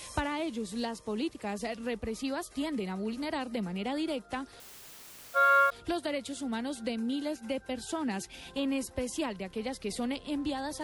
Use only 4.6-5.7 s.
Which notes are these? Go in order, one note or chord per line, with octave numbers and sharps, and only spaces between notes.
C#5 F5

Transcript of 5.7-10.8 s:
los derechos humanos de miles de personas, en especial de aquellas que son enviadas a